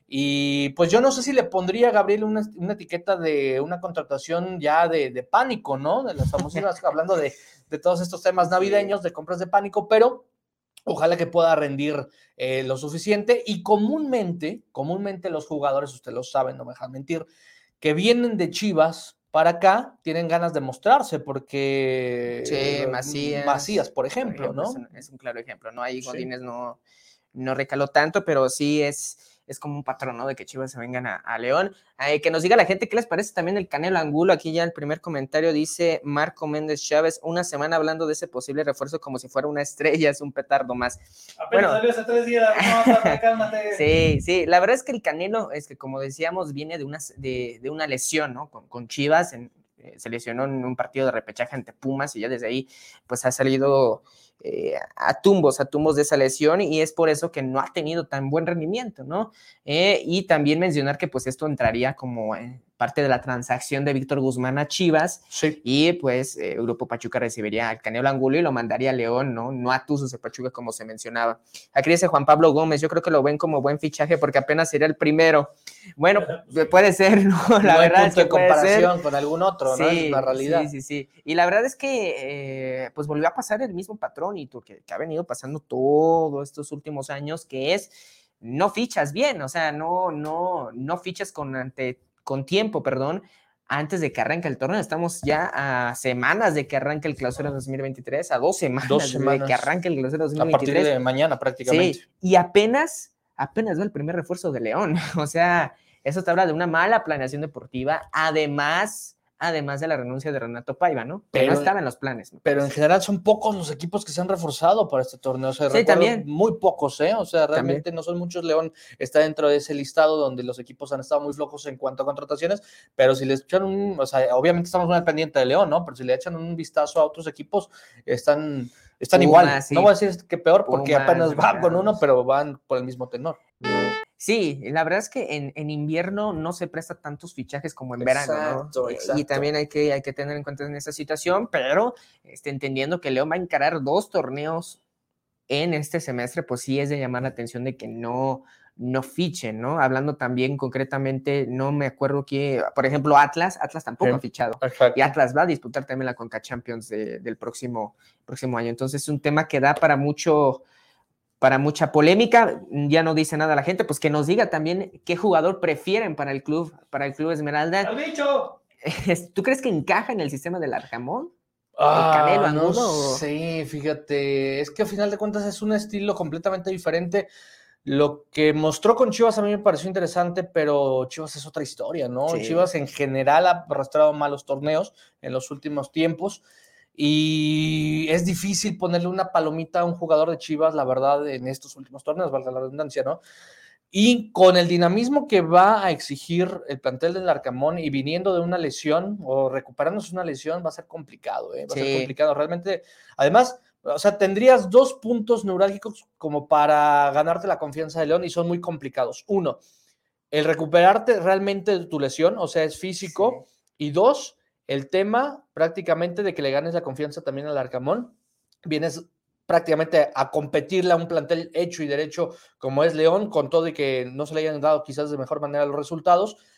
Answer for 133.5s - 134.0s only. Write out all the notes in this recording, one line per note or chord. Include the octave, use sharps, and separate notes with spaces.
B2 G#3 B3 D4 A4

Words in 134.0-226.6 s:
Sí, la verdad es que en, en invierno no se presta tantos fichajes como en verano, ¿no? Y- exacto. Y también hay que, hay que tener en cuenta en esta situación, pero este, entendiendo que León va a encarar dos torneos en este semestre, pues sí es de llamar la atención de que no, no fichen, ¿no? Hablando también concretamente, no me acuerdo que, por ejemplo, Atlas, Atlas tampoco Sí. ha fichado. Exacto. Y Atlas va a disputar también la Conca Champions de- del próximo, próximo año. Entonces es un tema que da para mucho, para mucha polémica. Ya no dice nada la gente, pues que nos diga también qué jugador prefieren para el club, para el club Esmeralda. ¡Al bicho! ¿Tú crees que encaja en el sistema del Arcamón? Ah, Canelo no Angulo o- sé, fíjate, es que a final de cuentas es un estilo completamente diferente. Lo que mostró con Chivas a mí me pareció interesante, pero Chivas es otra historia, ¿no? Sí. Chivas en general ha arrastrado malos torneos en los últimos tiempos y es difícil ponerle una palomita a un jugador de Chivas, la verdad, en estos últimos torneos, valga la redundancia, ¿no? Y con el dinamismo que va a exigir el plantel del Arcamón y viniendo de una lesión o recuperándose una lesión, va a ser complicado, ¿eh? Va a ser complicado. Realmente, además, o sea, tendrías dos puntos neurálgicos como para ganarte la confianza de León y son muy complicados. Uno, el recuperarte realmente de tu lesión, o sea, es físico. Y dos, el tema prácticamente de que le ganes la confianza también al Arcamón. Vienes prácticamente a competirle a un plantel hecho y derecho como es León, con todo y que no se le hayan dado quizás de mejor manera los resultados,